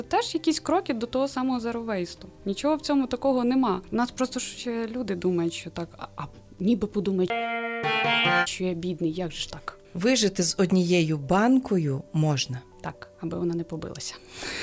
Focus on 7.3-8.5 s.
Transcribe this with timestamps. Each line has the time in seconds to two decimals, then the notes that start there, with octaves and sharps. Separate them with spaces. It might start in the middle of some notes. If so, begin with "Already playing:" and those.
Already playing: A#3
7.42 F5
7.63 F5
7.83 A3 G5
8.04 A#3 F5
8.25 F3 G5